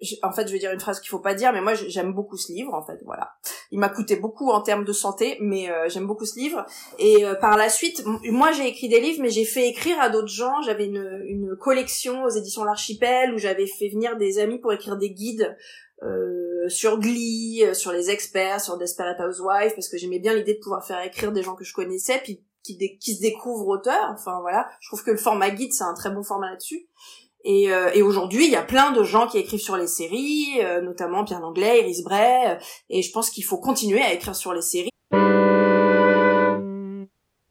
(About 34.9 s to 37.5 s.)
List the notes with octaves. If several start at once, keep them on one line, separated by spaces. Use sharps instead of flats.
G#2 G3 D4 B4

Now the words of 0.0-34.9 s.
en fait, je vais dire une phrase qu'il faut pas dire, mais moi j'aime beaucoup ce livre. En fait, voilà. Il m'a coûté beaucoup en termes de santé, mais euh, j'aime beaucoup ce livre. Et euh, par la suite, moi j'ai écrit des livres, mais j'ai fait écrire à d'autres gens. J'avais une, collection aux éditions L'Archipel où j'avais fait venir des amis pour écrire des guides euh, sur Glee, sur les experts, sur Desperate Housewives, parce que j'aimais bien l'idée de pouvoir faire écrire des gens que je connaissais, puis qui, qui se découvrent auteurs. Enfin voilà, je trouve que le format guide c'est un très bon format là-dessus. Et, euh, et aujourd'hui, il y a plein de gens qui écrivent sur les séries, euh, notamment Pierre Langlais, Iris Bray, euh, et je pense qu'il faut continuer à écrire sur les séries.